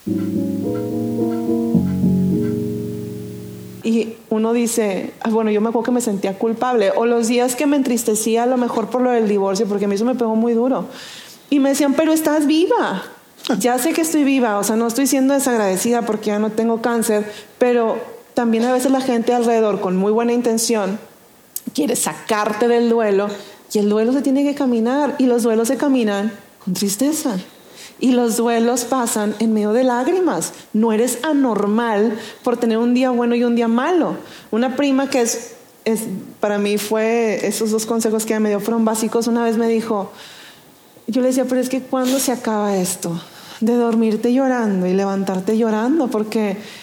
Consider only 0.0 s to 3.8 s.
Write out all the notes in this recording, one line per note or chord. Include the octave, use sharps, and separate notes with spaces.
G#2 F#3 C#4 E4
G#2 F#3 C#4 E4
A#2 A#3 D#4 G#4 B4
A#2 A#3 D#4 G#4 B4
A#3 E4 A#4
A#3 E4 A#4
F#2 C#3 F#3
F#2 C#3 F#3
A#2 G#3 D#4 G#4